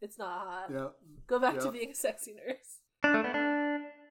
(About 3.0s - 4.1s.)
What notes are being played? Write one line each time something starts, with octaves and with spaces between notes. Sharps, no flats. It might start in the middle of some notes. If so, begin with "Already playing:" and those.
D4
A3
B3
D4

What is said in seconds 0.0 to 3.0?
It's not hot. Yeah. Go back to being a sexy nurse.